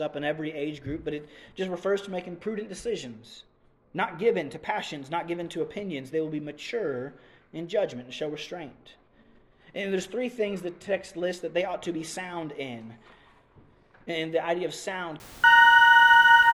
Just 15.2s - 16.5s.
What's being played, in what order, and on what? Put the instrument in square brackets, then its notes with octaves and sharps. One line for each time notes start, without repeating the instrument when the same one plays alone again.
[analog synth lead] A#5 [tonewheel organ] F#6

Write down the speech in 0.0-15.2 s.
up in every age group, but it just refers to making prudent decisions. Not given to passions, not given to opinions. They will be mature in judgment and show restraint. And there's three things the text lists that they ought to be sound in. And the idea of sound